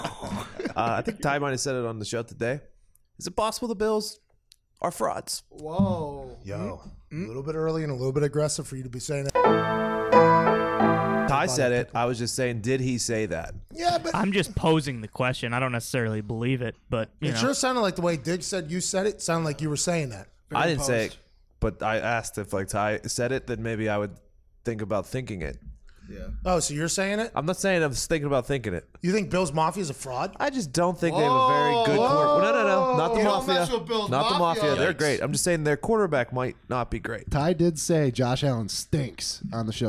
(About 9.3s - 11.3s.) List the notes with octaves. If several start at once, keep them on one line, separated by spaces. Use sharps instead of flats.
B4
A2 E3 A4
A2 E3 B4
A4
A2 E3 G4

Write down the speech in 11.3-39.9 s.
Ty said it. I was just saying, did he say that? Yeah, but I'm just posing the question. I don't necessarily believe it, but you it know. sure sounded like the way Diggs said you said it. Sounded like you were saying that. I didn't say it, but I asked if like Ty said it, then maybe I would think about thinking it. Oh, so you're saying it? I'm not saying I'm just thinking about thinking it. You think Bills Mafia is a fraud? I just don't think they have a very good quarterback. No, no, no, not the You don't mess mafia. with Bills Not the Mafia. mafia. They're Yikes. great. I'm just saying their quarterback might not be great. Ty did say Josh Allen stinks on the show.